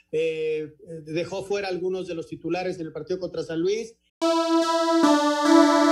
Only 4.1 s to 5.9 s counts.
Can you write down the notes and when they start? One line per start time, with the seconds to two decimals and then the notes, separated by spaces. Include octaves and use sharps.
4.22 E4
4.62 E4
5.03 D4
5.45 E4